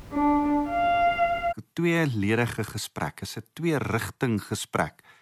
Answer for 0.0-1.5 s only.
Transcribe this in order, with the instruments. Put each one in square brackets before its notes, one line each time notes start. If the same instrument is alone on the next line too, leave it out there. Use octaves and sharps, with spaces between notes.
[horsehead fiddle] D4
F5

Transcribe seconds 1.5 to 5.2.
twee ledige gesprek, is 'n twee rigting gesprek